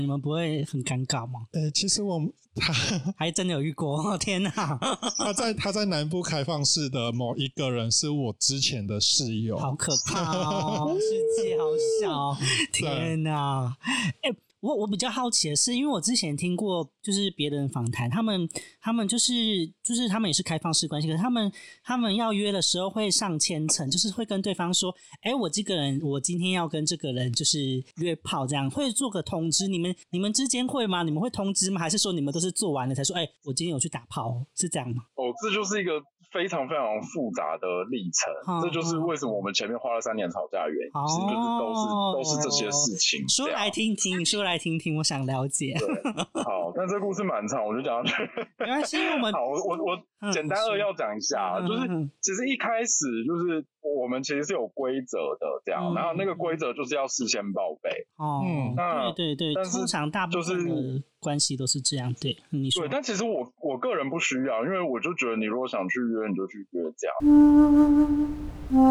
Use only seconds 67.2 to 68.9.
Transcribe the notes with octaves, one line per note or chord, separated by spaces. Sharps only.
D4
C4